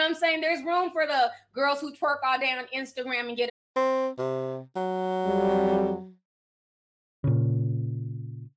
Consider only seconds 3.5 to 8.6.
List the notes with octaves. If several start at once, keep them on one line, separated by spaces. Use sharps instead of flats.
C4
C3
F#3
F2 G3
A#2 C#3